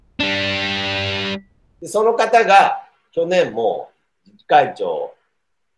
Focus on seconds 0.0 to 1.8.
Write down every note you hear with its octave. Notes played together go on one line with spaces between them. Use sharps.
G3 D4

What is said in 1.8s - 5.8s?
で、その方が、去年も自治会長、